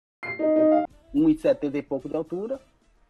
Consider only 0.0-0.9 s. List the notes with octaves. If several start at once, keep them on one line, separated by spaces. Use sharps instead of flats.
C7
D#4
D#4
F5